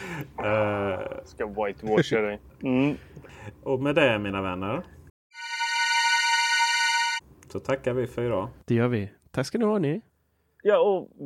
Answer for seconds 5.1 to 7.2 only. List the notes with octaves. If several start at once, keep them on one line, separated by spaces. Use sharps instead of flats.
A#5 F#6 C7 D7